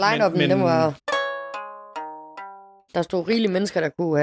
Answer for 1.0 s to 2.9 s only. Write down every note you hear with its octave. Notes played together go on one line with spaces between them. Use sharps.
D5
E3 C#5
G#3
D#3
G3